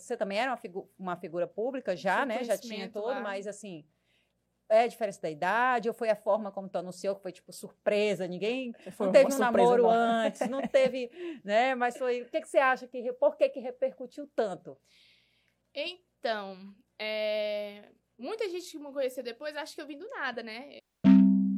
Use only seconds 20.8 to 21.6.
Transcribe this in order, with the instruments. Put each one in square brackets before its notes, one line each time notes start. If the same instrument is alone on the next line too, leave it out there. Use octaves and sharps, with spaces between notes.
[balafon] G3 C4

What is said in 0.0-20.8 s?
Você também era uma, figu- uma figura pública já, né? Já tinha todo, lá. mas assim, é a diferença da idade, ou foi a forma como tu anunciou, que foi tipo surpresa, ninguém Foi não teve um namoro enorme. antes, não teve, né? Mas foi. O que, que você acha que. Por que, que repercutiu tanto? Então, é, muita gente que me conheceu depois acha que eu vim do nada, né?